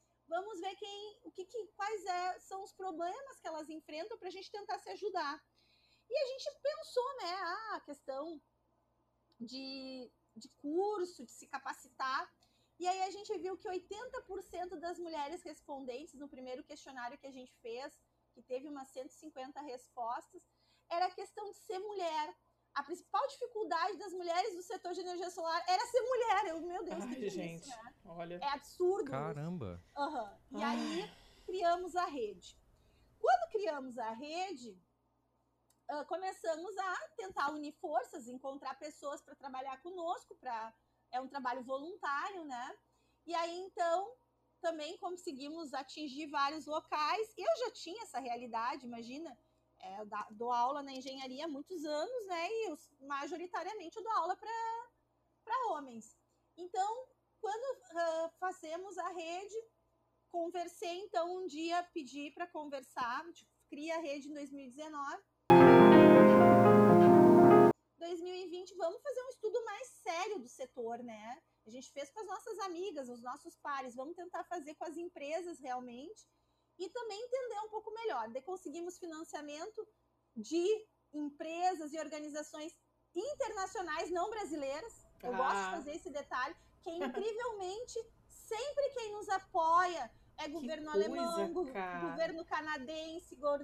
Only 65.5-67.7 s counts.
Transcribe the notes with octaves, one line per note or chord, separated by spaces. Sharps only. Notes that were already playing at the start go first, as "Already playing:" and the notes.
Already playing: C3 F3 G#5
C3
A#4
G#3
D#4
C3
G#3 C5
A#2
F5
A#2
G#4
G#3
F3 F4
C3
D#4
A#3
F4
C3
G#4